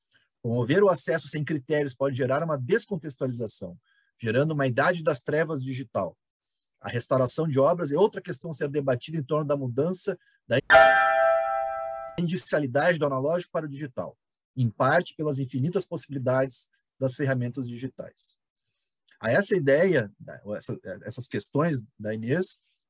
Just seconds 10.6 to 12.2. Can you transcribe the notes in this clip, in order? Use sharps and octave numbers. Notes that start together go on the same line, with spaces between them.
E5 G5 F6 G6 A6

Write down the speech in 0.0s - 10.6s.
Promover o acesso sem critérios pode gerar uma descontextualização, gerando uma idade das trevas digital. A restauração de obras é outra questão a ser debatida em torno da mudança da